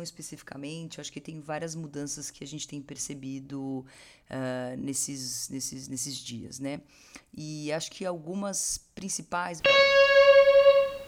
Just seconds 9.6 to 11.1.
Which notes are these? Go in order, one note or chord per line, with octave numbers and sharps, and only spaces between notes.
C#5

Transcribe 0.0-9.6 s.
especificamente, acho que tem várias mudanças que a gente tem percebido uh, nesses, nesses, nesses dias, né? E acho que algumas principais